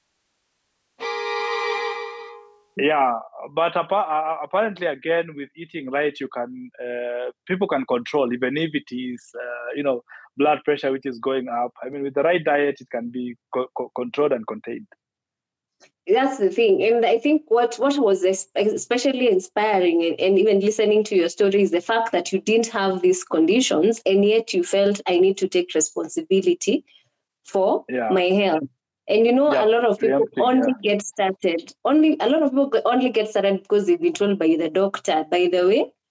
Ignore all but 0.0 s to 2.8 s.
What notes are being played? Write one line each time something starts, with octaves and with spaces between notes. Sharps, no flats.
G#4 A#4 C6 D6 D#6 B6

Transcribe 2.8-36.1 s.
Yeah, but appa- uh, apparently, again, with eating right, you can, uh, people can control, even if it is, uh, you know, blood pressure which is going up. I mean, with the right diet, it can be co- co- controlled and contained. That's the thing and i think what what was especially inspiring and, and even listening to your story is the fact that you didn't have these conditions and yet you felt i need to take responsibility for Yeah. my health and you know Yeah, a lot of people only get started only a lot of people only get started because they've been told by the doctor by the way